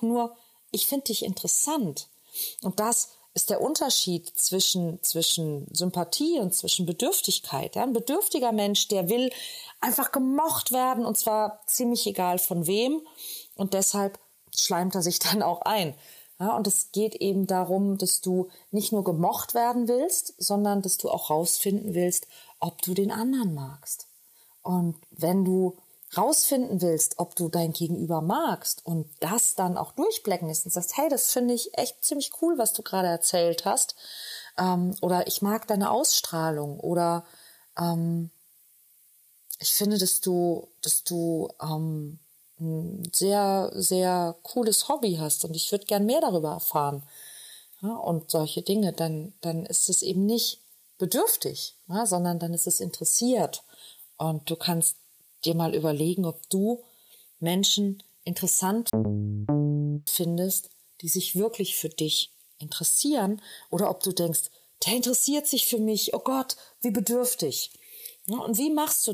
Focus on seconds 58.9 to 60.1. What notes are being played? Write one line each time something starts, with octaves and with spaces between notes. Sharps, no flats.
A2
G#2
D3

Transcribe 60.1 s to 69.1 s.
findest, die sich wirklich für dich interessieren, oder ob du denkst, der interessiert sich für mich, oh Gott, wie bedürftig. Ja, und wie machst du